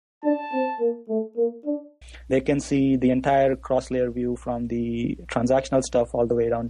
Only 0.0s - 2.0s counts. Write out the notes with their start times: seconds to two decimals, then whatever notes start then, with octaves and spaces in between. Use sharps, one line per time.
0.24 D4 A5
0.52 C4
0.80 A#3
1.09 A3
1.37 A#3
1.65 D4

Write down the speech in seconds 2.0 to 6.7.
they can see the entire cross-layer view from the transactional stuff all the way down